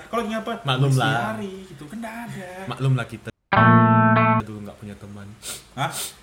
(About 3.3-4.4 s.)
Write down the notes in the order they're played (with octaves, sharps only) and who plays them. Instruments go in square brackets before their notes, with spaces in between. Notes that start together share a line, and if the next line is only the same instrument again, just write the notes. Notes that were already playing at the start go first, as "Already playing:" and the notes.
[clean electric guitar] G3
[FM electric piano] A#2 F3 A#3 [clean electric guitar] A3
[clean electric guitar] A3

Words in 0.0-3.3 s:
kau lagi ngapa? Maklum lah. diary, gitu kan ada. Maklum lah kita